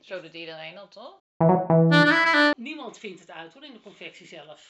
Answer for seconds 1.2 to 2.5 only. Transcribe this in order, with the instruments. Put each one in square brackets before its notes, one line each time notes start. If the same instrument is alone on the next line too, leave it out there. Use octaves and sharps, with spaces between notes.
[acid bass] E3
F#3
E3
[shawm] D4
D4
E4
E4
D4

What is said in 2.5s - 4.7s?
Niemand vindt het uit hoor, in de confectie zelf.